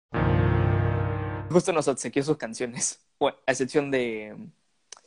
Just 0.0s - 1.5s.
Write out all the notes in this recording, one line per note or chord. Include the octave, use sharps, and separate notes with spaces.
C2 G2 A#2 D#3 F3